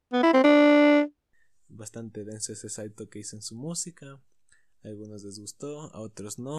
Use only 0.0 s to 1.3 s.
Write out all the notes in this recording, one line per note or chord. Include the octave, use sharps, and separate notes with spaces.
B3
E4
C4
D4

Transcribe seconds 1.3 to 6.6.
bastante denso ese salto que hizo en su música algunos les gustó, a otros no.